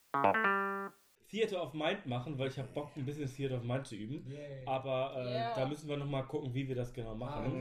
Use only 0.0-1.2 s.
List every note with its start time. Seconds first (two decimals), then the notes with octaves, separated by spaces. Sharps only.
0.14 C#3
0.24 G2
0.34 A3
0.44 G3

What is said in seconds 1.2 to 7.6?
Theater of Mind machen, weil ich habe Bock, ein bisschen Theater of Mind zu üben. Yay. Aber äh, Yeah. da müssen wir nochmal gucken, wie wir das genau machen.